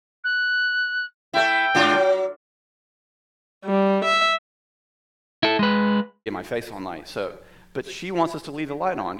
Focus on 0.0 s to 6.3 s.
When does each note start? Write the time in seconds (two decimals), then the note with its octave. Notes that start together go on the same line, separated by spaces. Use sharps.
0.24 F#6
1.34 A3 E4 G5
1.75 G#2 D4 F4
1.93 F#3
3.65 G3
4.05 E5
5.43 E4 A4
5.59 G#3 B4